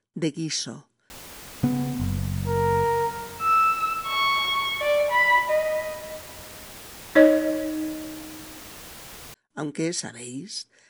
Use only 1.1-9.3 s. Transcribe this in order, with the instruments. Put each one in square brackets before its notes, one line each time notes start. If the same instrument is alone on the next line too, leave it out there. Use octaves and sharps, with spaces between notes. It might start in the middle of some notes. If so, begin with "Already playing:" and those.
[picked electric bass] C#3 B3
F#1
[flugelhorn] A#4
[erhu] E6
C#6
D5
B5
D#5
[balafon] D#4 C#5 D#5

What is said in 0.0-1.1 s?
de guiso,